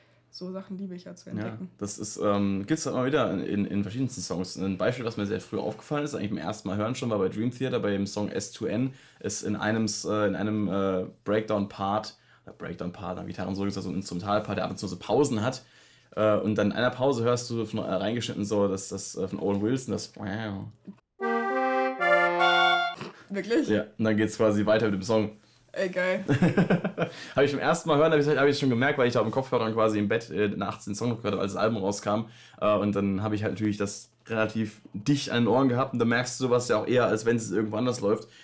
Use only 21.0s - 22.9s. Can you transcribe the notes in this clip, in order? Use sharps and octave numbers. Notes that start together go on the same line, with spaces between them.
A#3 G4
C4
F3 D5 F5
F5 F#5 C#6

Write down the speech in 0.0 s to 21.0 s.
so Sachen liebe ich ja zu Ja, entdecken. das ist, ähm, gibt es immer wieder in, in verschiedensten Songs. Ein Beispiel, was mir sehr früh aufgefallen ist, eigentlich beim ersten Mal hören schon, war bei Dream Theater, bei dem Song S2N, ist in einem, äh, in einem äh, Breakdown-Part, oder Breakdown-Part, einer Gitarrensolo ist das so ein Instrumentalpart, der ab und zu so Pausen hat. Äh, und dann in einer Pause hörst du von, äh, reingeschnitten so, dass das äh, von Owen Wilson, das Wow.